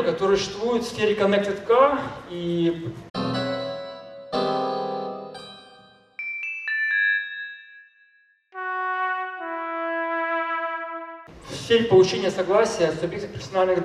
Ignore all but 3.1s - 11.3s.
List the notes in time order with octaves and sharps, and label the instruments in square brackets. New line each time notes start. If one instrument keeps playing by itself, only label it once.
[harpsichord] B1 E2 A3 C4 F4
E4 C#5 F#5 B5
D#3 G3 G#3 B3 C4 E4
G5 D#6
[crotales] D7
E7
A6
G#6
[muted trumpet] F#4
E4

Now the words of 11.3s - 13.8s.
в сфере получения согласия с объектов персональных